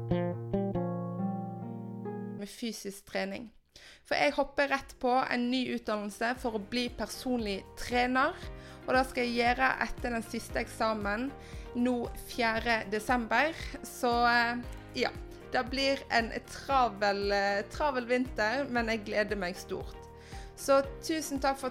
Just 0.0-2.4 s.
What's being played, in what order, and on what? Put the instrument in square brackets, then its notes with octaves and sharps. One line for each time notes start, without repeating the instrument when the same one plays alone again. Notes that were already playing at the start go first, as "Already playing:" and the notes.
Already playing: [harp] A#2
[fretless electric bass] F3
[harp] A#2
[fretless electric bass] G3
[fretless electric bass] F3 [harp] C#4
[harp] G3
A#3
G#4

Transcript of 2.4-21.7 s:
med fysisk trening. For jeg hopper rett på en ny utdannelse for å bli personlig trener. Og det skal jeg gjøre etter den siste eksamen nå 4.12. Så eh, ja. Det blir en travel, eh, travel vinter, men jeg gleder meg stort. Så tusen takk for